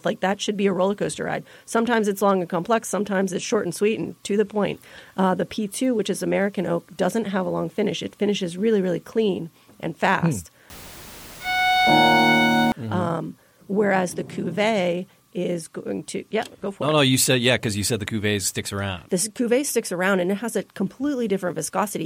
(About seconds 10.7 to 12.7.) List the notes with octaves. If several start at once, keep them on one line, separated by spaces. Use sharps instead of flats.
F#5
A#2 D#3 C#4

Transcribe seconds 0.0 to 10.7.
Like that should be a roller coaster ride. Sometimes it's long and complex. Sometimes it's short and sweet and to the point. Uh, the P2, which is American oak, doesn't have a long finish. It finishes really, really clean and fast.